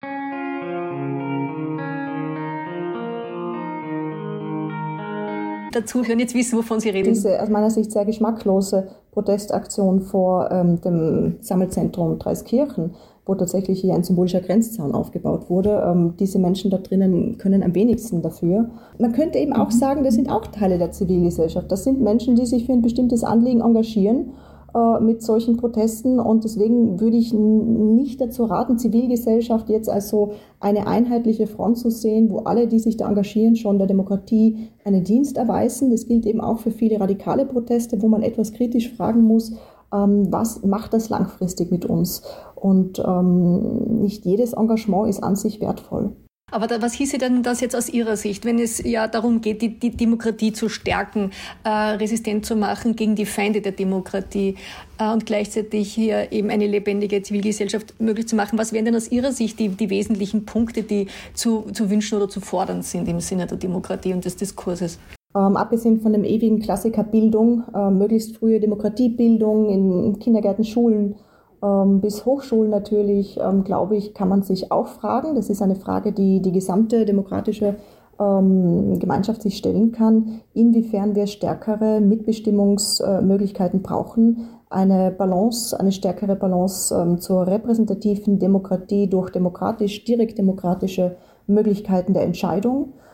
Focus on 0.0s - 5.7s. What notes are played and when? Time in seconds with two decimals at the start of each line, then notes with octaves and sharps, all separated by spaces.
0.03 C#4
0.32 F4
0.61 F3
0.91 C#3
1.20 A#4
1.49 D#3
1.78 C#4
2.07 D#3
2.36 D#4
2.66 F3
2.95 A#3
3.24 F3
3.54 D#4
3.83 D#3
4.12 G#3
4.41 D#3
4.70 A#4
4.99 G#3
5.28 D#4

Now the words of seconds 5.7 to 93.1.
dazuhören, jetzt wissen, wovon Sie reden? Diese aus meiner Sicht sehr geschmacklose Protestaktion vor ähm, dem Sammelzentrum Dreiskirchen, wo tatsächlich hier ein symbolischer Grenzzaun aufgebaut wurde. Ähm, diese Menschen da drinnen können am wenigsten dafür. Man könnte eben auch mhm. sagen, das sind auch Teile der Zivilgesellschaft. Das sind Menschen, die sich für ein bestimmtes Anliegen engagieren äh, mit solchen Protesten. Und deswegen würde ich nicht dazu raten, Zivilgesellschaft jetzt als so eine einheitliche Front zu sehen, wo alle, die sich da engagieren, schon der Demokratie einen Dienst erweisen. Das gilt eben auch für viele radikale Proteste, wo man etwas kritisch fragen muss, ähm, was macht das langfristig mit uns? Und ähm, nicht jedes Engagement ist an sich wertvoll. Aber da, was hieße denn das jetzt aus Ihrer Sicht, wenn es ja darum geht, die, die Demokratie zu stärken, äh, resistent zu machen gegen die Feinde der Demokratie äh, und gleichzeitig hier eben eine lebendige Zivilgesellschaft möglich zu machen? Was wären denn aus Ihrer Sicht die, die wesentlichen Punkte, die zu, zu wünschen oder zu fordern sind im Sinne der Demokratie und des Diskurses? Ähm, abgesehen von dem ewigen Klassiker Bildung, äh, möglichst frühe Demokratiebildung in Kindergärten, Schulen, bis Hochschulen natürlich, ähm, glaube ich, kann man sich auch fragen. Das ist eine Frage, die die gesamte demokratische ähm, Gemeinschaft sich stellen kann, inwiefern wir stärkere Mitbestimmungsmöglichkeiten brauchen, eine Balance, eine stärkere Balance ähm, zur repräsentativen Demokratie durch demokratisch, direkt demokratische Möglichkeiten der Entscheidung,